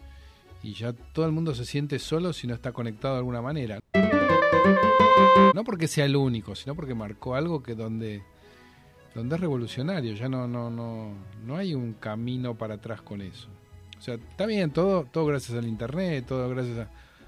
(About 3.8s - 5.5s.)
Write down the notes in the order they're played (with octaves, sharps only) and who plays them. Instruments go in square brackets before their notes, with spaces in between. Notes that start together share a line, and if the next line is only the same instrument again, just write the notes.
[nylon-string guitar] G3 [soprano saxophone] E5
[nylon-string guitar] A3
[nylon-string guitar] D4 [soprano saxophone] D5
[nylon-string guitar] C4
[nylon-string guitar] E3 [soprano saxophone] C5
[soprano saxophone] D5
[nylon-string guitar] E3 [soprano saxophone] C5
[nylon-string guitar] G3 [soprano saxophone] D5
[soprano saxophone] C5
[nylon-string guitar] A3
[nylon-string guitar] A3 [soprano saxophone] C5
[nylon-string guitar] G3
G3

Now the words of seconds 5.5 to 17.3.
No porque sea el único, sino porque marcó algo que donde, donde es revolucionario. Ya no, no, no, no hay un camino para atrás con eso. O sea, está bien, todo, todo gracias al internet, todo gracias a